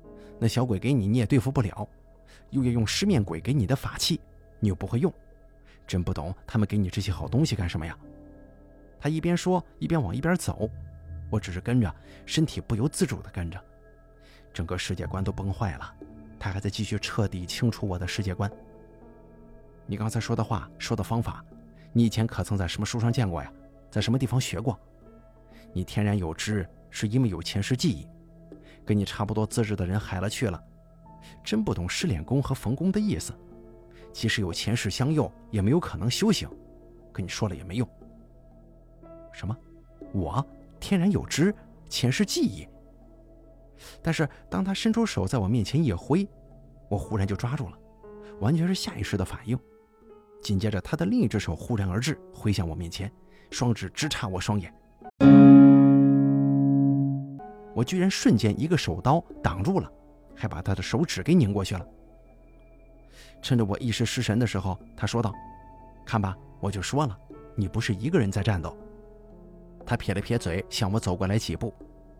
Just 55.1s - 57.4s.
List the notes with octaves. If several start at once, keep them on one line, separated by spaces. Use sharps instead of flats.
C#3 G#3 C#4